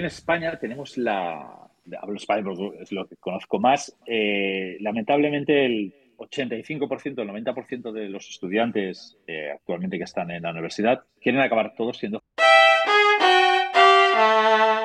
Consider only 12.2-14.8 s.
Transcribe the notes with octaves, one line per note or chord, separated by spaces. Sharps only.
E5 G5
G#4
F#4 G5
G4 F5
A3